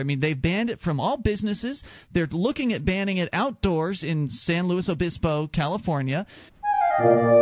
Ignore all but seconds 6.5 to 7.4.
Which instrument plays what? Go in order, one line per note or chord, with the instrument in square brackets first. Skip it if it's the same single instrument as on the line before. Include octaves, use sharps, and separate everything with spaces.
[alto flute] G#5
G5
F5
D#5
[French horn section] A#2 [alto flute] D5
[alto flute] D5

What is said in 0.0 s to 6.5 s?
I mean, they've banned it from all businesses. They're looking at banning it outdoors in San Luis Obispo, California.